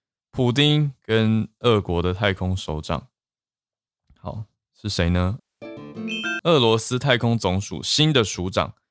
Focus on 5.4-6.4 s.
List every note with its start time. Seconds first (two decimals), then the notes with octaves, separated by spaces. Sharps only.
5.62 E4 A4 D5
5.77 D2 D3
5.95 F3 A3 A#3
6.08 D#7 E7 G7
6.24 E4 F4 F6 G6 E7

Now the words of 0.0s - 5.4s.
普丁跟俄国的太空首长，好是谁呢？